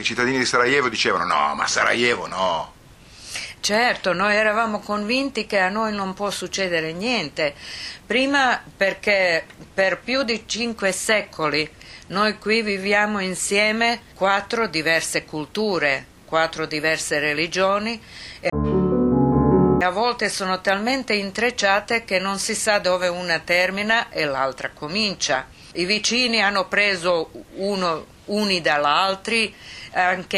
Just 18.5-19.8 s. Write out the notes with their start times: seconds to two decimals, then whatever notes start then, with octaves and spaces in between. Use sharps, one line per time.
18.52 D2
18.72 F#3
18.92 B3
19.11 C#3
19.32 D2
19.51 F#3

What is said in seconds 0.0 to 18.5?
i cittadini di Sarajevo dicevano no, ma Sarajevo no. Certo, noi eravamo convinti che a noi non può succedere niente. Prima perché per più di cinque secoli noi qui viviamo insieme quattro diverse culture, quattro diverse religioni e